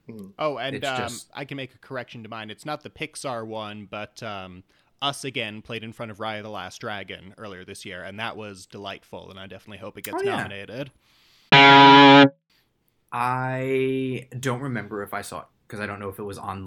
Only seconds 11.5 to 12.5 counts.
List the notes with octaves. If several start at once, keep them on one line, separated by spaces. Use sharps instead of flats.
C#3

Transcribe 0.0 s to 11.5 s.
Hmm. Oh, and um, just... I can make a correction to mine. It's not the Pixar one, but um, Us Again played in front of Raya the Last Dragon earlier this year, and that was delightful, and I definitely hope it gets oh, yeah. nominated.